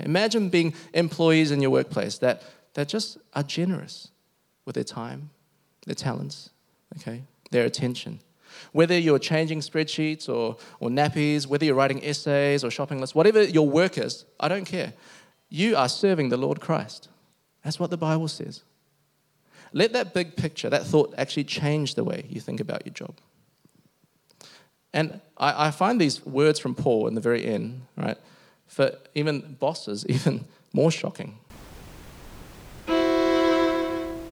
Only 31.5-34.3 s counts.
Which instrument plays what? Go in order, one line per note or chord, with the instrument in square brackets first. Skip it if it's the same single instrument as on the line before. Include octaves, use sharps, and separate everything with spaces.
[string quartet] E4 F#4 C5